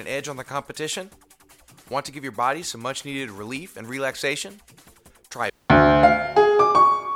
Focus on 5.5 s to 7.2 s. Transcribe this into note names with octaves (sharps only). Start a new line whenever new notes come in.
D2
F5
G#4
D6
C#6